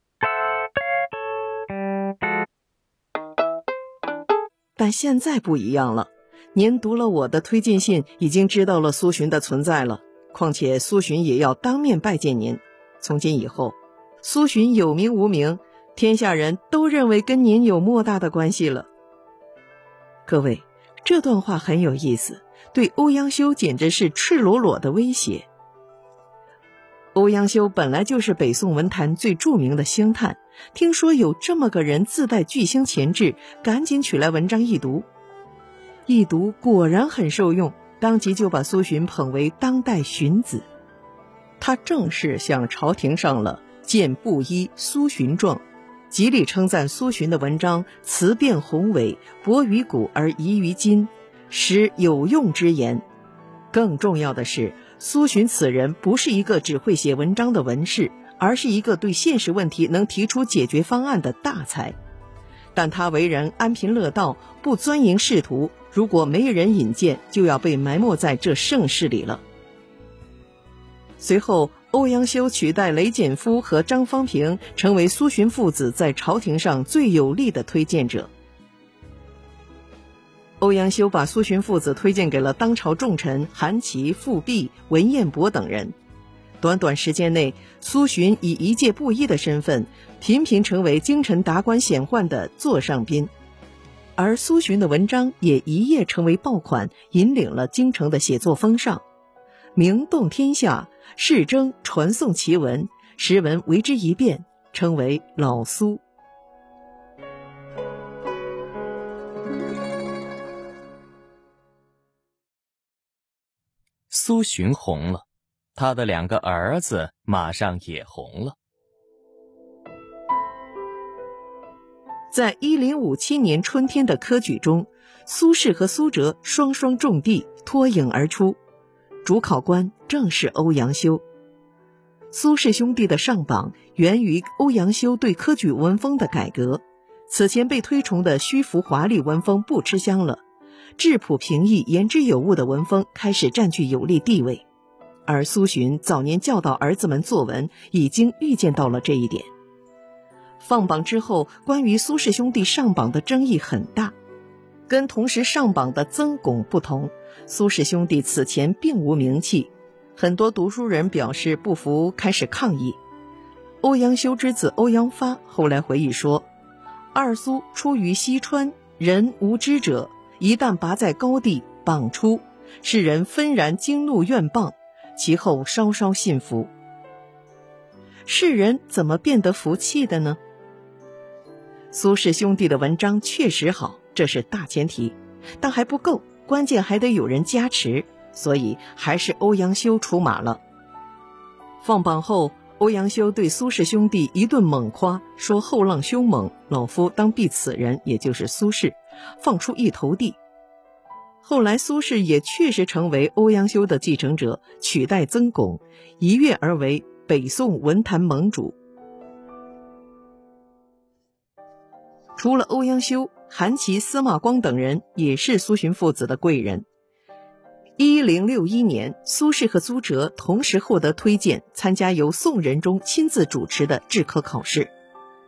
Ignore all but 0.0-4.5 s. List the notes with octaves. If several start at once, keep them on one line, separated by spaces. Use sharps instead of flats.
A4 C5 E5 F#5 E6
C#5 F5
A4 C#5
G3
F3 G#3 F#4 A4
D#3
E3 E5
C5
E3 D4
G#4 A4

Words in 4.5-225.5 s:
但现在不一样了。”您读了我的推荐信，已经知道了苏洵的存在了。况且苏洵也要当面拜见您。从今以后，苏洵有名无名，天下人都认为跟您有莫大的关系了。各位，这段话很有意思，对欧阳修简直是赤裸裸的威胁。欧阳修本来就是北宋文坛最著名的星探，听说有这么个人自带巨星潜质，赶紧取来文章一读。一读果然很受用，当即就把苏洵捧为当代荀子。他正式向朝廷上了《谏布衣苏洵状》，极力称赞苏洵的文章辞辩宏伟，博于古而遗于今，实有用之言。更重要的是，苏洵此人不是一个只会写文章的文士，而是一个对现实问题能提出解决方案的大才。但他为人安贫乐道，不钻营仕途。如果没人引荐，就要被埋没在这盛世里了。随后，欧阳修取代雷简夫和张方平，成为苏洵父子在朝廷上最有力的推荐者。欧阳修把苏洵父子推荐给了当朝重臣韩琦、富弼、文彦博等人。短短时间内，苏洵以一介布衣的身份，频频成为京城达官显宦的座上宾。而苏洵的文章也一夜成为爆款，引领了京城的写作风尚，名动天下。世征传颂其文，时文为之一变，称为老苏。苏洵红了，他的两个儿子马上也红了。在一零五七年春天的科举中，苏轼和苏辙双双中第，脱颖而出。主考官正是欧阳修。苏氏兄弟的上榜源于欧阳修对科举文风的改革。此前被推崇的虚浮华丽文风不吃香了，质朴平易、言之有物的文风开始占据有利地位。而苏洵早年教导儿子们作文，已经预见到了这一点。放榜之后，关于苏氏兄弟上榜的争议很大。跟同时上榜的曾巩不同，苏氏兄弟此前并无名气，很多读书人表示不服，开始抗议。欧阳修之子欧阳发后来回忆说：“二苏出于西川，人无知者，一旦拔在高地，榜出，世人纷然惊怒怨谤，其后稍稍信服。世人怎么变得服气的呢？”苏氏兄弟的文章确实好，这是大前提，但还不够，关键还得有人加持，所以还是欧阳修出马了。放榜后，欧阳修对苏氏兄弟一顿猛夸，说后浪凶猛，老夫当避此人，也就是苏轼，放出一头地。后来，苏轼也确实成为欧阳修的继承者，取代曾巩，一跃而为北宋文坛盟主。除了欧阳修、韩琦、司马光等人，也是苏洵父子的贵人。一零六一年，苏轼和苏辙同时获得推荐，参加由宋仁宗亲自主持的制科考试。